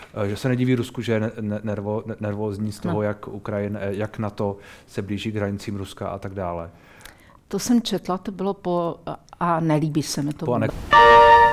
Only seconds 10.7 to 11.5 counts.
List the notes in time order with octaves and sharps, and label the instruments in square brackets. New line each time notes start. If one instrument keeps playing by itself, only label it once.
[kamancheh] A#4 A#5 [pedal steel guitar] D5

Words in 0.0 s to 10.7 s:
že se nediví Rusku, že je ne, nervo, nervózní z toho, no. jak Ukrajina, jak na to se blíží k hranicím Ruska a tak dále. To jsem četla, to bylo po, a nelíbí se mi to po vůbec.